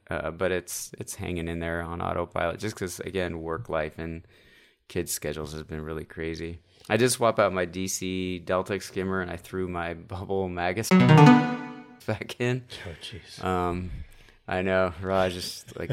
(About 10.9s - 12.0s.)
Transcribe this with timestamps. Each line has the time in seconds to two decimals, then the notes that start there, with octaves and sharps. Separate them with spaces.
10.91 F#3
11.00 B2
11.09 D#3
11.18 D3
11.26 B3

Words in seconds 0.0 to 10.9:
uh, but it's it's hanging in there on autopilot just because again work life and kids' schedules has been really crazy. I did swap out my DC Deltec skimmer and I threw my bubble magus